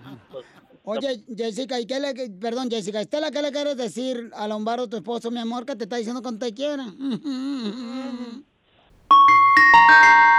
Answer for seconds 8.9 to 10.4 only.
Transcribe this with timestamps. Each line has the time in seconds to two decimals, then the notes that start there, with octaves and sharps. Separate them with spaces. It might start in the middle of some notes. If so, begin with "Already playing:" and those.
9.11 C#6
9.28 C7
9.57 A#6
9.74 A#5
9.89 G6
10.03 C7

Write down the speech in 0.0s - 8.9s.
pues, Oye, Jessica, ¿y qué le, que- perdón, Jessica, Estela, ¿qué le quieres decir a Lombardo, tu esposo, mi amor, que te está diciendo cuando te quiera?